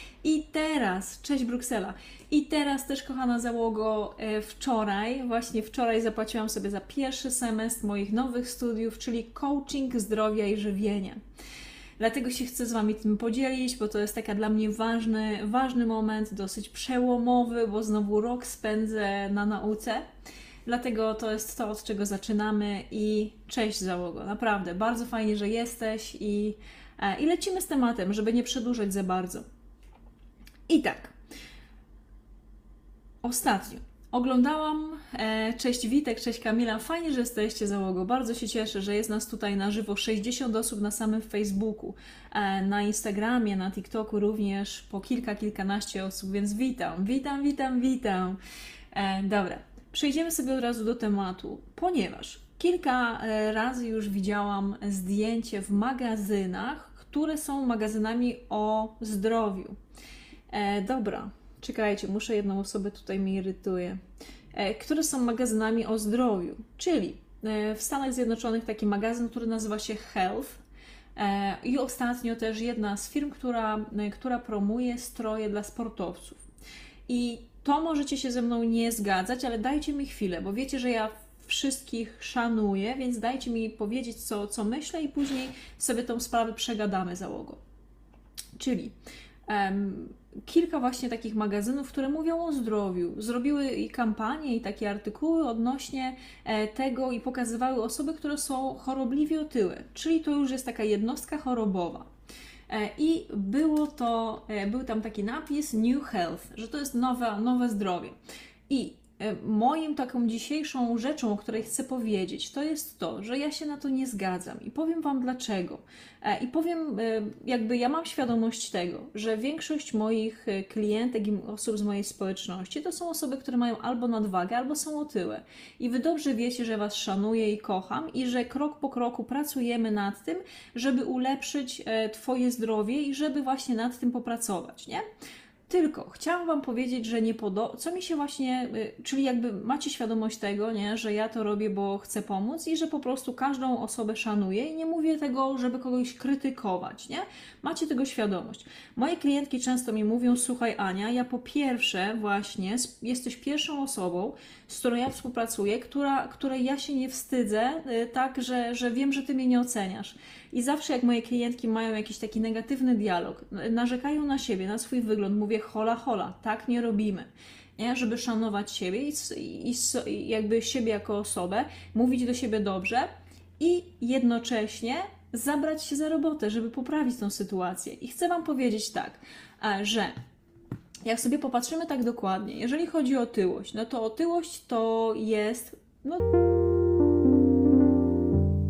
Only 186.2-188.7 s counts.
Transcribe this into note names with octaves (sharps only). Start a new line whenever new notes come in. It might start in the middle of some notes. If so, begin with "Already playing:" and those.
Already playing: F2 F3 G4 A#4
F4
D4
C4
D4
D4
C4
D4
F2 D3 G3